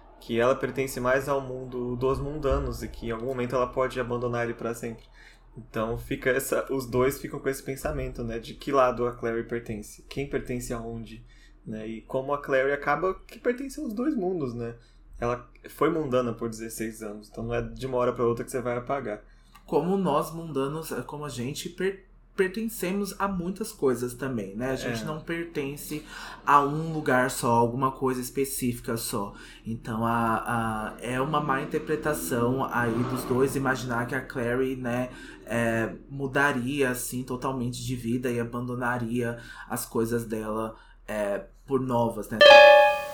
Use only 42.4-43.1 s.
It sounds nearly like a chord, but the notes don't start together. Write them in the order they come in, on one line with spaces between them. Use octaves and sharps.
D5 C#5 G#5